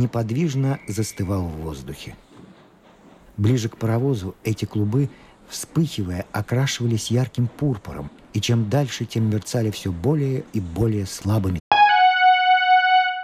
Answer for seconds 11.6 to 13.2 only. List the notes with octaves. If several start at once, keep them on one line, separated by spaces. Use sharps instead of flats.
G#5
F#5